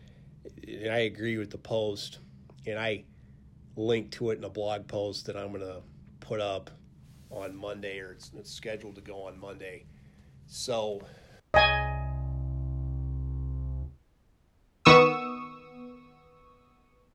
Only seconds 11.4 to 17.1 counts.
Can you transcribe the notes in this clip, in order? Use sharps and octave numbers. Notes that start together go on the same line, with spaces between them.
C2 D#5 G#5
D#3 B3 C#6 D#6 E6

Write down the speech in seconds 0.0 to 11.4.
and I agree with the post, and I linked to it in a blog post that I'm going to put up on Monday, or it's, it's scheduled to go on Monday. So,